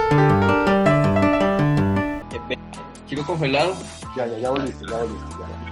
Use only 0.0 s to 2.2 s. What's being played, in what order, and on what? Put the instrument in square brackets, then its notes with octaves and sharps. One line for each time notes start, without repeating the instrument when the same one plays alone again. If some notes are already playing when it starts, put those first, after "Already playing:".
Already playing: [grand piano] A4 A#4
[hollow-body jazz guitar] D3
[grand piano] G4
[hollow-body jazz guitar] G2
[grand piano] A#4
[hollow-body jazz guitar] D4
[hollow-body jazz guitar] G3 [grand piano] D5
[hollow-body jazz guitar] D3 [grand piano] E5
[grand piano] D5
[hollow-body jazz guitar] G2
[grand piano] E5
[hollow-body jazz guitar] D4
[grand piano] E5
[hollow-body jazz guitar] G3 [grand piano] D5
[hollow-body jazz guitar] D3
G2
D4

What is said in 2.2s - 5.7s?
Sigo congelado, Ya, ya, ya volviste, ya volviste, ya.